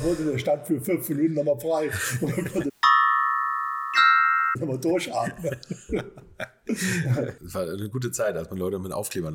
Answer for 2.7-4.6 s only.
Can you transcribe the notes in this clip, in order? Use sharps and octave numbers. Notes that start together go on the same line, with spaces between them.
B5 C#6 D#6 E6 A6 A#6
E6 F6 G6 A#6 C7 E7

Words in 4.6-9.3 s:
nochmal durchatmen. Das war eine gute Zeit, als man Leute mit Aufklebern